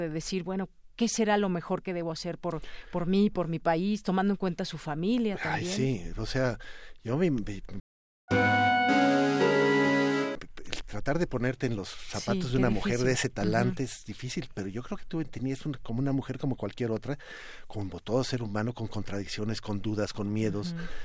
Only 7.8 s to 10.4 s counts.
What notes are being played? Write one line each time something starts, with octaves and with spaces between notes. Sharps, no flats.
G#2 B3 C4 F#5
D3 G#3 C#4
G#4 A#4 A5 B5
G#4
E4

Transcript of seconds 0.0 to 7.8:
de decir, bueno, qué será lo mejor que debo hacer por, por mí, por mi país, tomando en cuenta su familia también. Ay, sí, o sea, yo me,